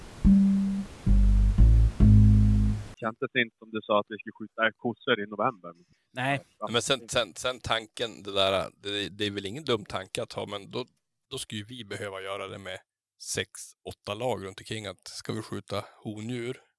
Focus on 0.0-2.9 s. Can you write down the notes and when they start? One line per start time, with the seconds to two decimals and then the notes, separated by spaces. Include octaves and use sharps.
0.25 G3
1.07 G1
1.58 A1
2.00 G#1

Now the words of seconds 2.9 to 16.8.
det kändes inte som du sa att vi skulle skjuta kossor i november. Men, Nej, ja, Men sen, sen, sen tanken, det där, det, det är väl ingen dum tanke att ha, men då, då skulle vi behöva göra det med sex, åtta lag runt omkring att ska vi skjuta hondjur,